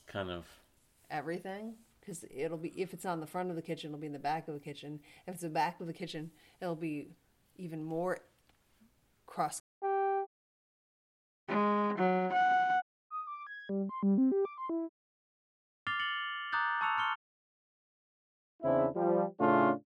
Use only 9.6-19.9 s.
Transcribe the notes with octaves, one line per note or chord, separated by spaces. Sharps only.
G4
G#3
F#3
F#5
D#6
D6
G#6
G3
C6
G3
C4
G4
D6
C6
E4
D6 F6 A6 C7 F7 G7
A6 C#7 F#7 G7
A#5 D6 D#6 F#6 G6 A6
A5 C#6 E6 F#6 C#7 F7
C6 F6 C#7 G7
E2 C#3 C4 D4 E4
F3 G3
A2 C#3 A3 C#4 D4 F4